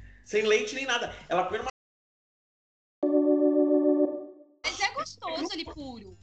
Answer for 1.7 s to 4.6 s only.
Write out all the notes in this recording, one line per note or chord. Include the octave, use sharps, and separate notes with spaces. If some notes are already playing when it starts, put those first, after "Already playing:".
D4 F#4 D5